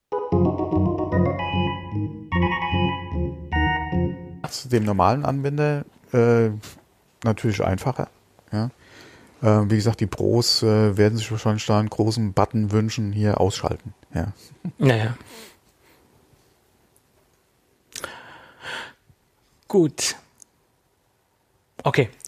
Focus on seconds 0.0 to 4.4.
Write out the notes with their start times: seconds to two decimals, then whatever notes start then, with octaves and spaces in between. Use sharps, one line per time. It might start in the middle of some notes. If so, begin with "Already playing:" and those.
0.12 G#4 B4
0.32 F#2 C#3 F3 F4 G#4
0.45 D#4 F#4
0.58 D#4 F#4
0.72 D#3 D#4 F#4
0.76 F#2
0.86 F4
0.98 D#4 F#4
1.12 F#2 C#3 F3 B4 D#5
1.26 C#5 F5
1.39 G#5 B5
1.53 F#2 C#3 F3
1.92 G#2 D#3
2.32 F2 A#5 C#6
2.35 F3
2.42 G#5 B5
2.51 A#5 C#6
2.62 G#5 B5
2.72 F#2 C#3 F3
3.12 D#2 C#3 F3
3.52 D#2 D#3 F#5 A#5
3.92 F2 C#3 F3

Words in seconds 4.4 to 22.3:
macht dem normalen Anwender äh, natürlich einfacher. Ja. Äh, wie gesagt, die Pros äh, werden sich wahrscheinlich da einen großen Button wünschen, hier ausschalten. Ja. Naja. Gut. Okay.